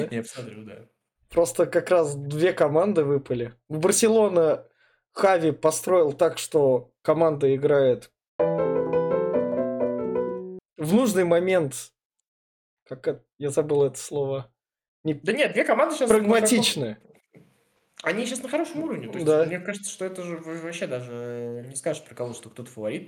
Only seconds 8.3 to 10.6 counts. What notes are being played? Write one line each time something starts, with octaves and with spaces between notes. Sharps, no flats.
E3 B4 D5
A4 C5
C3
B4
E3
B4
F#3 A4 C5
B2 B4 D5
D5
B2 C5 E5
B2 B4 D5
A4
F#3
B4
F#3